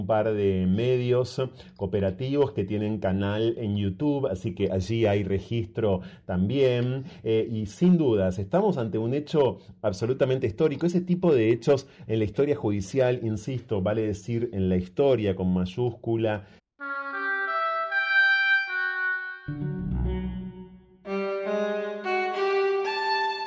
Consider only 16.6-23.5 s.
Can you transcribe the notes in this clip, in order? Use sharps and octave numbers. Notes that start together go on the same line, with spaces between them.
C#4
G4
E5
G5
F#4
D3
F#3
D#1
B1
F#3
G3
G#3
F#4
G4
A5